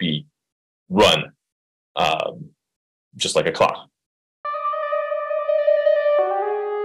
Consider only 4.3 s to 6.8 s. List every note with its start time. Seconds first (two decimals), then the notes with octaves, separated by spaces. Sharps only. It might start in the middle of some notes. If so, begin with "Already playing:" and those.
4.45 D5
4.54 D#5
4.64 D5
4.73 D#5
4.82 D5
4.92 D#5
5.02 D5
5.11 D#5
5.20 D5
5.30 D#5
5.39 D5
5.48 D#5
5.58 D5
5.67 D#5
5.77 D5
5.86 D#5
5.96 D5
6.19 F#4
6.31 G4
6.42 G#4